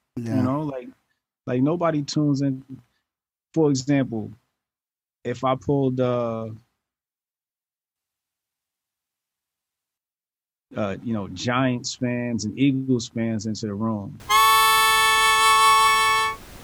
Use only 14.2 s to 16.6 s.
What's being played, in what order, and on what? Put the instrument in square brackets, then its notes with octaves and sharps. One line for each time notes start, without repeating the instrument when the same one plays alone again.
[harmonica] A4 C#6